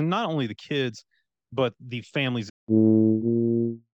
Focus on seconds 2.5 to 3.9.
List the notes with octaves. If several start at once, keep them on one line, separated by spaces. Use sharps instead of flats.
A2
A#2